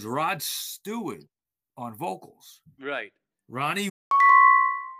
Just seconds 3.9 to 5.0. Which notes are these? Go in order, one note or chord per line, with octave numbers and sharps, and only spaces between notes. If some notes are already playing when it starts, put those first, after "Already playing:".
C#6
B6
C6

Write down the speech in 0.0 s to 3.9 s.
Rod Stewart on vocals, right. Ronnie